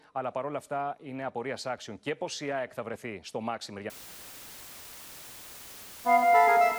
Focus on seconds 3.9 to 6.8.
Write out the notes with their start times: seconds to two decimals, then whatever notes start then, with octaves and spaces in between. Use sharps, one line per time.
6.05 B3 F5
6.20 F5
6.34 A4 B5
6.47 G#4 A#4
6.60 E5 E6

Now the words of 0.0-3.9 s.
Αλλά παρόλα αυτά είναι απορίας άξιων και πως η ΑΕΚ θα βρεθεί στο Μάξιμερ για